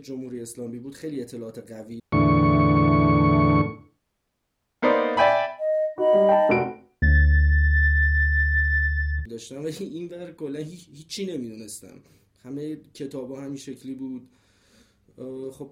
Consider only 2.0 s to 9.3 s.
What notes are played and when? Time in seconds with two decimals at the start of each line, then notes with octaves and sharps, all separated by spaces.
2.12 E2 A2 D3 C#6
4.82 A#3 B3 D#4 C5 D5
5.17 D5 E5 G5 G#5 B5
5.59 D#5
5.98 D#4 F#4 D#5 B5
6.13 G3
6.29 G5 A5
6.49 F1 F#4 D7
7.02 D2 A6